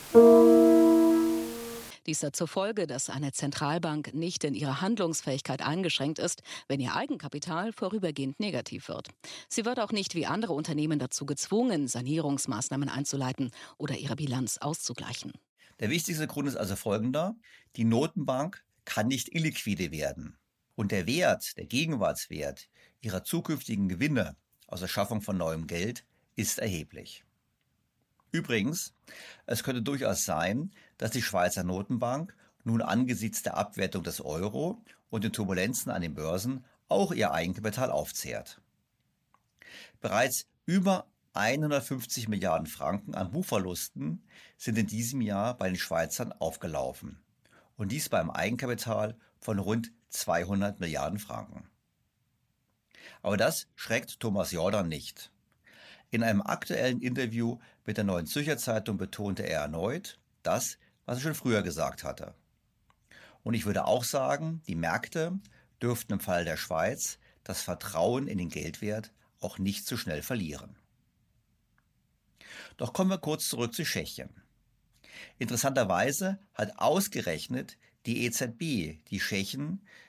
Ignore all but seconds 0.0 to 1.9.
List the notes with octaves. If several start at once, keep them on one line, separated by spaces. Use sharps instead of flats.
A#3 E4